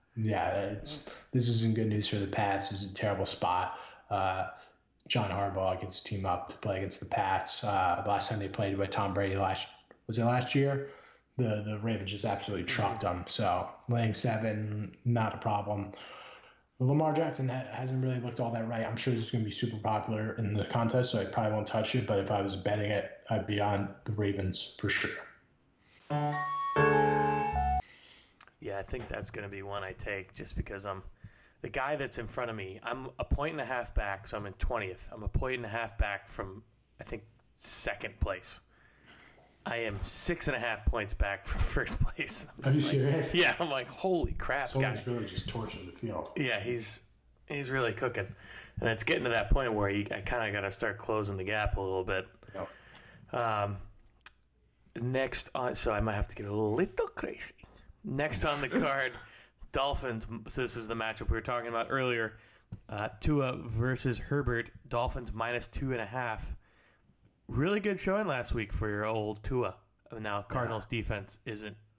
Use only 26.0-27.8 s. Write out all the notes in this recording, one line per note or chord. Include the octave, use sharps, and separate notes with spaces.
D3 F#5
C#6 A#6
D2 D3 G#4 A4 F#6 G#6
G#5
C#2 F#5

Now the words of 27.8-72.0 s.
Yeah, I think that's going to be one I take just because I'm the guy that's in front of me. I'm a point and a half back, so I'm in 20th. I'm a point and a half back from, I think, second place. I am six and a half points back from first place. Are you serious? Yeah, I'm like, holy crap, guy. Someone's really just torching the field. Yeah, he's he's really cooking, and it's getting to that point where you, I kind of got to start closing the gap a little bit. Yep. Um, next on, so I might have to get a little crazy. Next on the card, Dolphins. So this is the matchup we were talking about earlier. Uh, Tua versus Herbert. Dolphins minus two and a half. Really good showing last week for your old Tua. Now Cardinals defense isn't